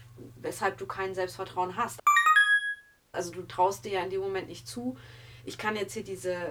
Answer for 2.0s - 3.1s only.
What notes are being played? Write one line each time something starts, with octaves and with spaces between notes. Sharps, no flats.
D6
A#6
D#6
G#6